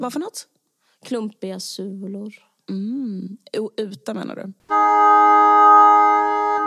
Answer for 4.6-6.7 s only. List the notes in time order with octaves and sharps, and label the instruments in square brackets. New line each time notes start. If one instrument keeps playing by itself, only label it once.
[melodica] D#4 G#4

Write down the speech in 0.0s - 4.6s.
Vad för något? Klumpiga sulor. Mm. Utan menar du?